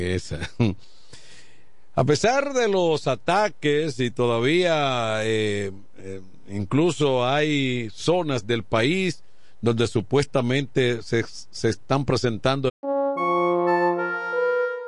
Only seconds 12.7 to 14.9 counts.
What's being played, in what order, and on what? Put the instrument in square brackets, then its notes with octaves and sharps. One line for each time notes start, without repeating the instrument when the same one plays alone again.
[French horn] C#4
[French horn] F3 [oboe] C#6
[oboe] A5
A#4
[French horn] B4